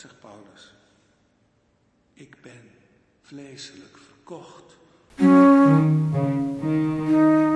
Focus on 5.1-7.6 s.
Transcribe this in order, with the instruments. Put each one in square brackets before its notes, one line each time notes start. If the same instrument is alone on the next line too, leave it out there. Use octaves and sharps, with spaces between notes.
[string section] F#3 [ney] C#4
[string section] D#3
C#3
D#3
[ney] D#4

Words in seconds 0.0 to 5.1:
zegt Paulus, ik ben vleeselijk verkocht